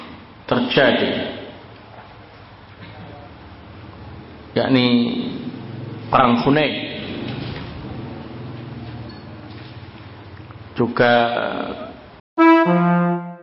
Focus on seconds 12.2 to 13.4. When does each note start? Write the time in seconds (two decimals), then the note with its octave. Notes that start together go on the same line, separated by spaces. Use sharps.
12.37 E4
12.65 F3